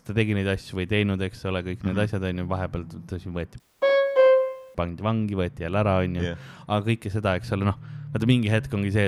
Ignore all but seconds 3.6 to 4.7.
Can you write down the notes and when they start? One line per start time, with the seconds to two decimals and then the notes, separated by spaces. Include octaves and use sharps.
3.83 C#5
4.16 C5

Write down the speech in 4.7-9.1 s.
pandi vangi, võeti jälle ära, on ju jah, aga kõike seda, eks ole, noh, vaata mingi hetk ongi see,